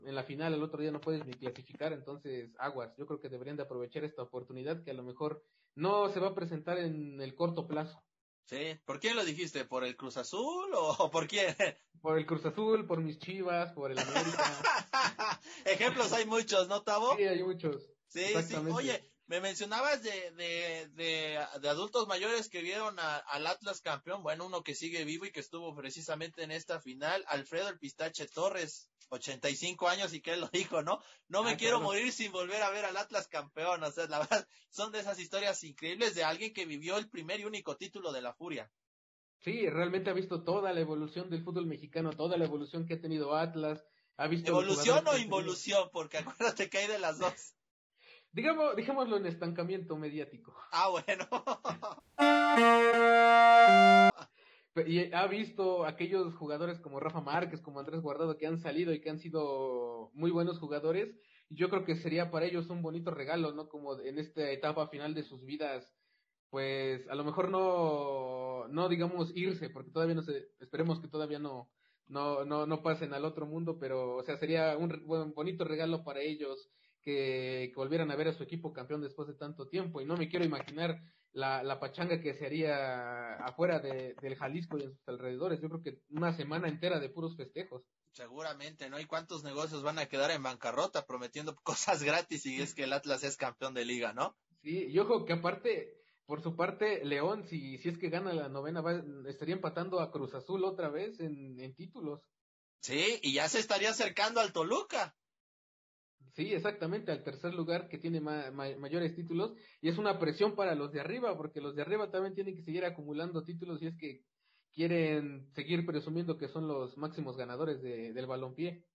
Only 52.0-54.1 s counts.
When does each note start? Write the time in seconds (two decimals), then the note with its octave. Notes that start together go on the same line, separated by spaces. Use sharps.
52.19 D4 F5
52.56 A#3
52.93 A#3 F5
53.68 G3